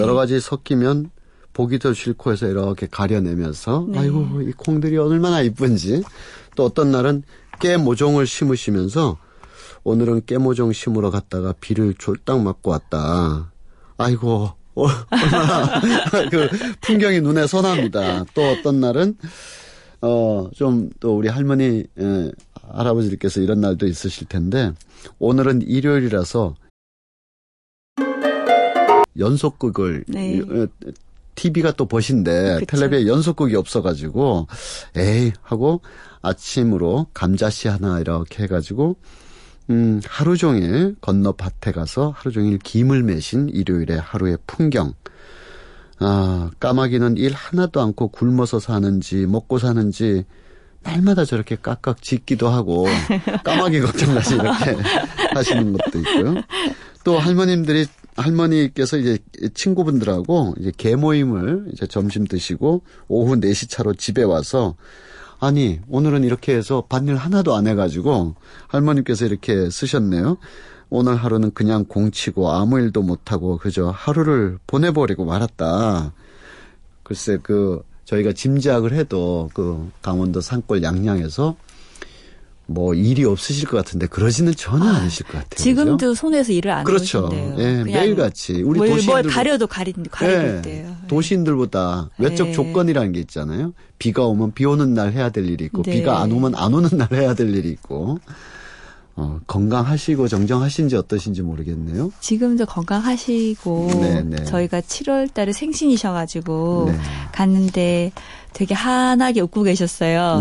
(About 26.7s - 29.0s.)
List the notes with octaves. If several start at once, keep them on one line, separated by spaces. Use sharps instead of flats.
C#4 C5
C5 D5 D#5
B4 F5
F4 D5 F5
F4 G#4 F#5 A#5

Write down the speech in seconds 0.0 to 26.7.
여러 가지 섞이면 보기 도 싫고 해서 이렇게 가려내면서 네. 아이고 이 콩들이 얼마나 이쁜지 또 어떤 날은 깨 모종을 심으시면서 오늘은 깨모종 심으러 갔다가 비를 쫄딱 맞고 왔다. 아이고 어, 그 풍경이 눈에 선합니다. 또 어떤 날은 어 좀 또 우리 할머니 예, 할아버지들께서 이런 날도 있으실 텐데 오늘은 일요일이라서